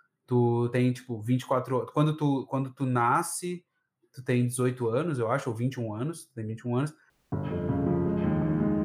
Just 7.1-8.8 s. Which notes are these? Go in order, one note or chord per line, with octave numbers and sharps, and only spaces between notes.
G1
F2
C#3
F3
G#3
D#2
D#2
G#3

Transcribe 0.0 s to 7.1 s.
tu tem tipo 24 horas. Quando tu quando tu nasce, tu tem 18 anos, eu acho, ou 21 anos, tu tem 21 anos.